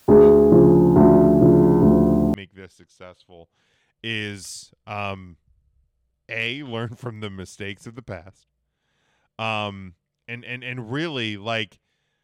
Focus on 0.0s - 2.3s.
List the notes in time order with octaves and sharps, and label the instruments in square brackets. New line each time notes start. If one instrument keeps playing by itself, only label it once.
[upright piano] D2 G#4
C#3 F3
D2
C#3 F3
D2